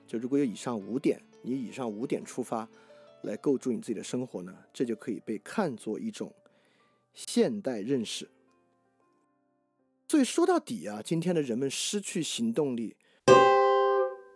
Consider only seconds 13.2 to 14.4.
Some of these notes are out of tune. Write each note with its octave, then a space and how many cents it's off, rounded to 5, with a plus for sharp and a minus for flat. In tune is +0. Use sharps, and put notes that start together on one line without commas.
G4 +20 C5 +0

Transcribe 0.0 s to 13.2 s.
就如果有以上五点，你以上五点出发，来构筑你自己的生活呢，这就可以被看作一种现代认识。所以说到底啊，今天的人们失去行动力，